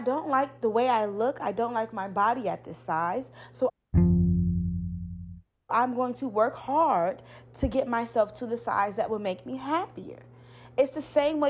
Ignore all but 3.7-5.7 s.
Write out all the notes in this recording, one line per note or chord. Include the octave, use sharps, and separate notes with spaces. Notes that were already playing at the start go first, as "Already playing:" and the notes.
G1 F2 A2 F3